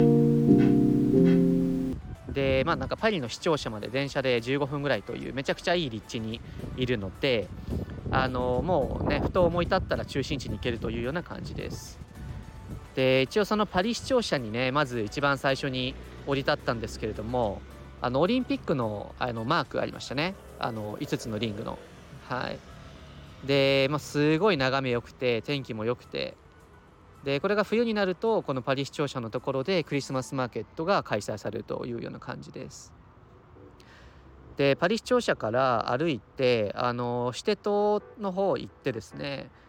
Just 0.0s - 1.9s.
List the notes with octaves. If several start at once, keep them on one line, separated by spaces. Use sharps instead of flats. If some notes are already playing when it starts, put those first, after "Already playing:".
Already playing: D3 A#3 F4
C3 G3 A#3 D4 F4
F3 C4 G4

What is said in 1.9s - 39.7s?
でまあなんかパリの市庁舎まで電車で15分ぐらいというめちゃくちゃいい立地に いるのであのもうねふと思い立ったら中心地に行けるというような感じです。で一応そのパリ市庁舎にねまず一番最初に降り立ったんですけれどもあのオリンピックのあのマークありましたね。あの5つのリングの。はい。で、まあ、すごい眺め良くて天気も良くてでこれが冬になるとこのパリ市庁舎のところでクリスマスマーケットが開催されるというような感じです。でパリ市庁舎から歩いてあのシテ島の方行ってですね